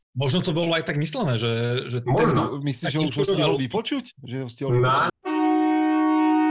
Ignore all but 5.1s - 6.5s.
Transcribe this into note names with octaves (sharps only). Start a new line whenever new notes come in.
D#4 F#4